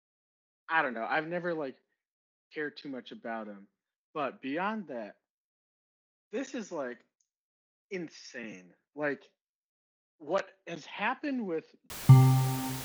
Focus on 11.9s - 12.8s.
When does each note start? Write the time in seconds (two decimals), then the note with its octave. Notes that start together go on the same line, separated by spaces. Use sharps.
12.09 C3